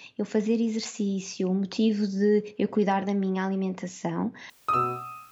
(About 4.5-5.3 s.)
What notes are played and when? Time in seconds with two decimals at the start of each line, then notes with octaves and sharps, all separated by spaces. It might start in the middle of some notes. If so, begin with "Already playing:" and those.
4.68 D#6
4.73 B2 E6